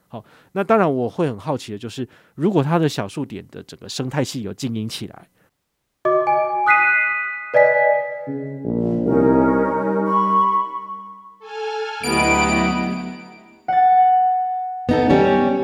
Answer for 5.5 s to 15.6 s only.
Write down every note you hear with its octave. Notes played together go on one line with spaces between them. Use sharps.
F#4 D#5 D6
G#5 D7
D#6 F#6 B6 C7 D#7
B4 D5 D#5 G#5 B6
C#3
A#1
C2 C#4 D#4 A#4
G3
B5 C#6
A4 G#5 F6
D2 F#3 B3 E4 G4 D#5 F#5 D7
F#5 A6
B3 D#4 A4
G3 C#4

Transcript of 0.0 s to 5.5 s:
好，那当然我会很好奇的就是，如果它的小数点的整个生态系有经营起来。